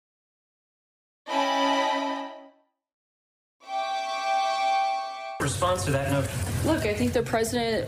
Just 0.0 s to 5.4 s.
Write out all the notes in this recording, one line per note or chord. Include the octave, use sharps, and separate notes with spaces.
C#4 E4 D#5 G5 A5 B5
E5 G5 C#6 D6